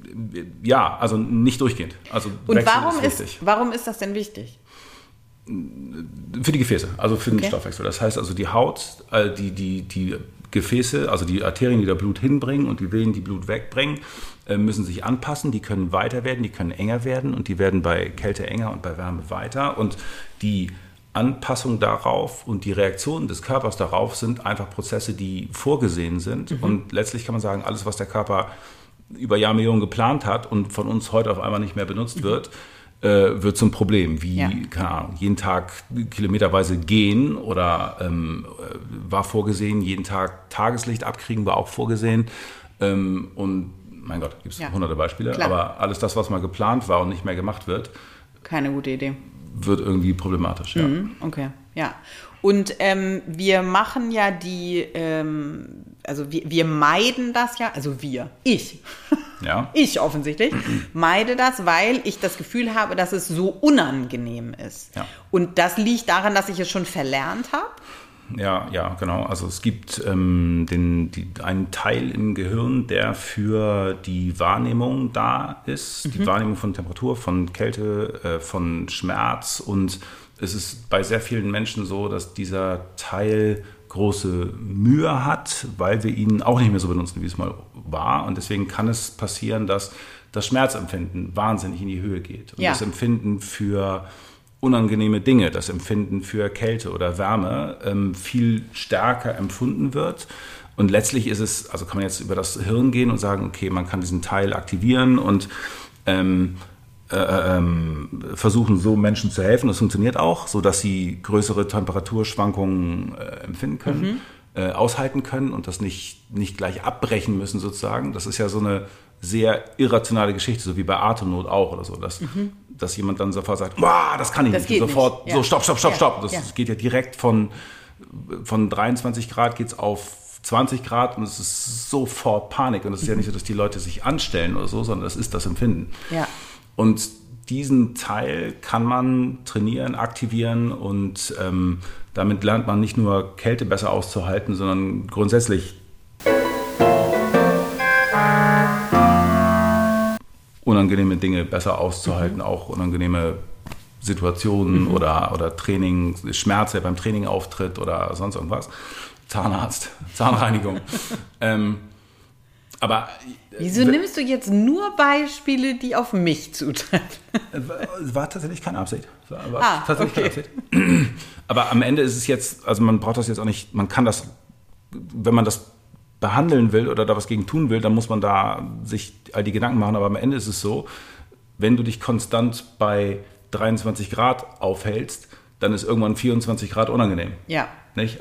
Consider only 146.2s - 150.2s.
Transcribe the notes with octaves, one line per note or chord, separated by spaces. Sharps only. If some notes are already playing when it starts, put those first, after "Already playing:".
C4 E4 A4 B4 C#5
B5
E2 A2 F4 A#4 E5 C6
A3 F#4 B4
F3 A3 C4 A#4 D5
C5 G5 G#6
D3 G#3
F2 A#3 D6
A3